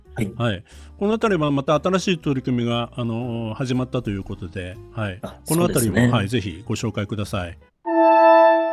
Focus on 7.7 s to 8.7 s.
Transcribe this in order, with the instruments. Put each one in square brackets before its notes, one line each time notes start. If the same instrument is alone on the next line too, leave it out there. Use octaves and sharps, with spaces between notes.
[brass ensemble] E4 A5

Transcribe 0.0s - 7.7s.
はい。はい。このあたりはまた新しい取り組みが、あの、始まったということで、はいあ。このあたりも、ねはい、ぜひご紹介ください。